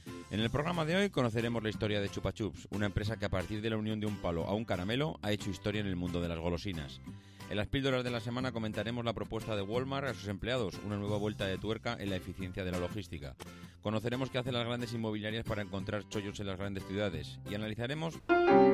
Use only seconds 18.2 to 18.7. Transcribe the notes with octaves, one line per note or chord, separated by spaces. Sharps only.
F4
C3 G3 C#4 G4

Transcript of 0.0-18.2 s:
En el programa de hoy conoceremos la historia de Chupa Chups, una empresa que a partir de la unión de un palo a un caramelo ha hecho historia en el mundo de las golosinas. En las píldoras de la semana comentaremos la propuesta de Walmart a sus empleados, una nueva vuelta de tuerca en la eficiencia de la logística. Conoceremos qué hacen las grandes inmobiliarias para encontrar chollos en las grandes ciudades y analizaremos